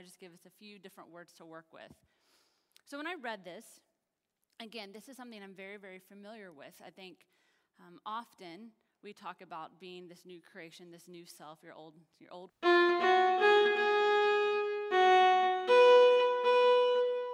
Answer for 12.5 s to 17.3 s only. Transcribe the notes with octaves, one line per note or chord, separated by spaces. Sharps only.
F4
F#4
G#4
G#4
F#4
B4
B4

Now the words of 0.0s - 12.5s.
just give us a few different words to work with. So, when I read this, again, this is something I'm very, very familiar with. I think um, often we talk about being this new creation, this new self. Your old, your old